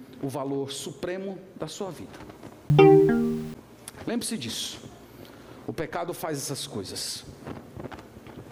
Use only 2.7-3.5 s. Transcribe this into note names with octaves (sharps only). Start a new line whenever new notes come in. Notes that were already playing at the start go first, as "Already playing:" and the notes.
Already playing: D3
D#3 G4
A#3